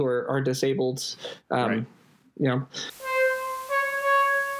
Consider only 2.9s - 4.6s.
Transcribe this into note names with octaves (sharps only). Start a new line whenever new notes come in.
C5
C#5
C#5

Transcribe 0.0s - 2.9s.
who are, are disabled. Um, Right. You know,